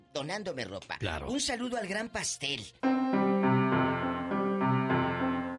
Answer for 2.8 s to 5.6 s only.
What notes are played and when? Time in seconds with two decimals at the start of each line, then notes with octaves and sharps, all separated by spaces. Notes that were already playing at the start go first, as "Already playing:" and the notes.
2.83 C4
3.13 G3
3.43 C3
3.72 F2
4.02 C4
4.31 G3
4.61 C3
4.89 F2
5.20 C4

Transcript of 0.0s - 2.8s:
donándome ropa. Claro. Un saludo al gran pastel.